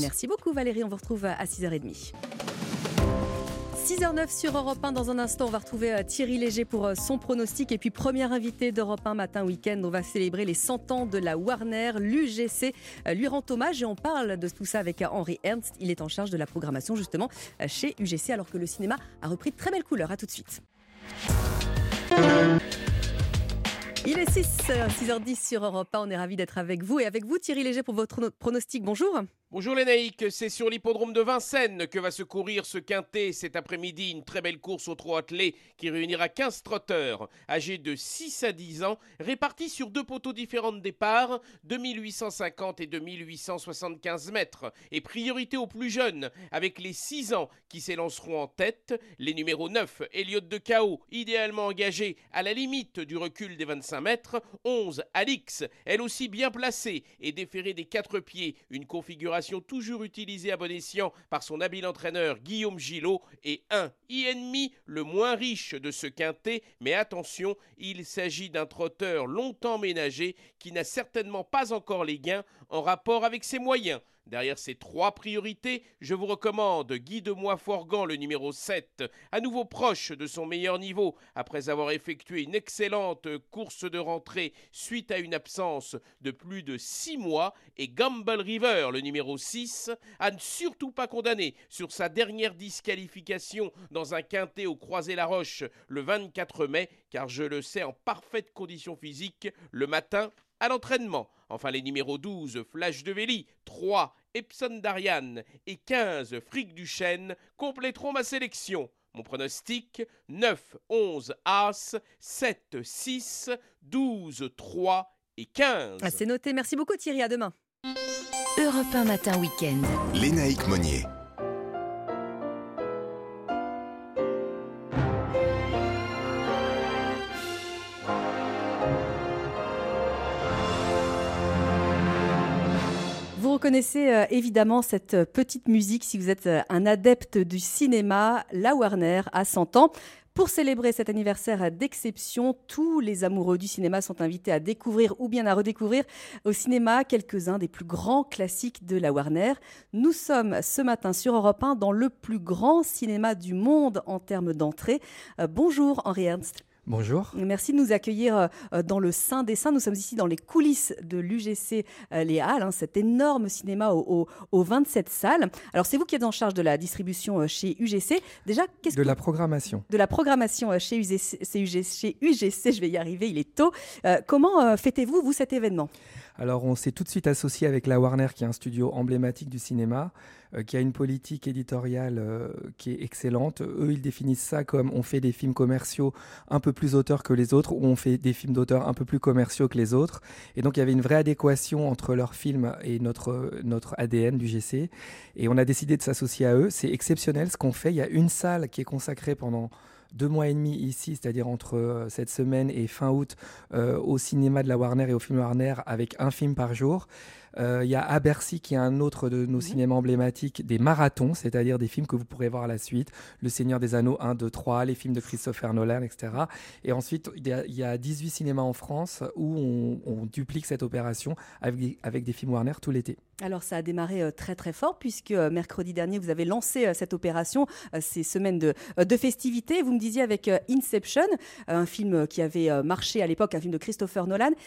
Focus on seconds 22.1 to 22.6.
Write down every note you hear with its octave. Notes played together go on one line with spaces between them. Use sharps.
F4
E3
D4
E3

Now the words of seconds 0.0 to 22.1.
Merci beaucoup Valérie, on vous retrouve à 6h30. 6h09 sur Europe 1. Dans un instant, on va retrouver euh, Thierry Léger pour euh, son pronostic. Et puis, première invité d'Europe 1 matin week-end, on va célébrer les 100 ans de la Warner. L'UGC euh, lui rend hommage et on parle de tout ça avec Henri Ernst. Il est en charge de la programmation justement chez UGC alors que le cinéma a repris de très belles couleurs. À tout de suite.